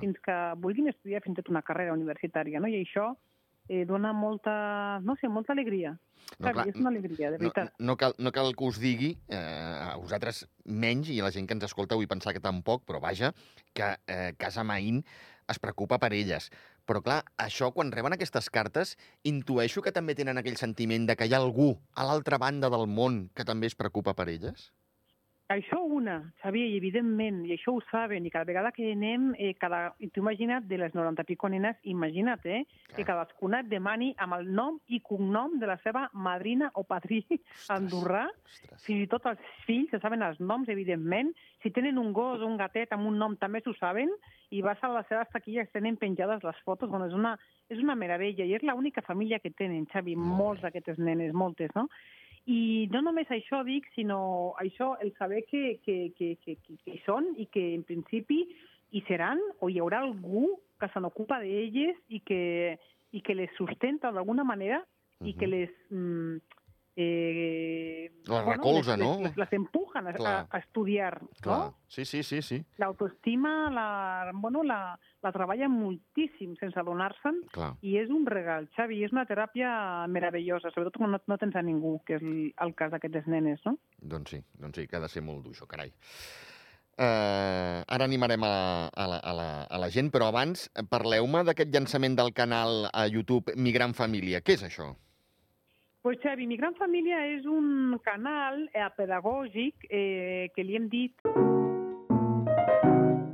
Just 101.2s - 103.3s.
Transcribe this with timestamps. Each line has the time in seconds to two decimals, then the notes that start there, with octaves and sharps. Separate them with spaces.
101.25 A4
101.36 C#3 A3 F#4 A#4
102.10 A#2 A3
102.47 D#5
102.57 F5
102.68 C5 D#5
102.83 C3 D#3 F#3 D#5 F#5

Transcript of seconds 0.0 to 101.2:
fins que vulguin estudiar fins i tot una carrera universitària, no? I això eh, dona molta, no sé, molta alegria. No, No, clar, és una alegria, de No, veritat. no, cal, no cal que us digui, eh, a vosaltres menys, i a la gent que ens escolta vull pensar que tampoc, però vaja, que eh, Casa Maín es preocupa per elles. Però clar, això, quan reben aquestes cartes, intueixo que també tenen aquell sentiment de que hi ha algú a l'altra banda del món que també es preocupa per elles? Això una, Xavier, i evidentment, i això ho saben, i cada vegada que anem, eh, cada, i tu imagina't, de les 90 pico nenes, imagina't, eh, que cadascuna et demani amb el nom i cognom de la seva madrina o padrí andorrà, Ostres. fins i tot els fills, se saben els noms, evidentment. Si tenen un gos o un gatet amb un nom, també s'ho saben, i vas a les seves taquilles, tenen penjades les fotos. Bueno, és una, és una meravella, i és l'única família que tenen, Xavi, Molt molts d'aquestes nenes, moltes, no? I no només això dic, sinó això, el saber que, que, que, que, que, que hi són i que en principi hi seran o hi haurà algú que se n'ocupa d'elles i, que, i que les sustenta d'alguna manera i que Mhm. les... Mm, eh, Les recolza, les, no? Les, les empujen a, a, Clar. a estudiar, Clar. no? Sí, sí, sí, sí. L'autoestima la, bueno, la, la treballa moltíssim sense adonar-se'n i és un regal, Xavi, és una teràpia meravellosa, sobretot quan no, no tens a ningú, que és el, el cas d'aquestes nenes, no? Doncs sí, doncs sí, que ha de ser molt dur, això, carai. Uh, ara animarem a a, la, a, la, a la gent, però abans eh, parleu-me d'aquest llançament del canal a YouTube Migrant Família. Què és això? Pues Xavi, Mi Gran Família és un canal eh, pedagògic eh, que li hem dit